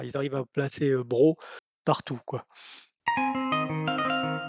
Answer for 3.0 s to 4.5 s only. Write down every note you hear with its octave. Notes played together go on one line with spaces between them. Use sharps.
A#5
C4 G#5
C4
D#3 D#5
D#3
C4 F5
D#5
C4 F5
D#3